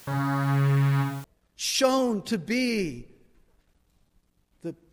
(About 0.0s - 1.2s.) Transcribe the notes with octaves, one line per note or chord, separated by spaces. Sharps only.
C#3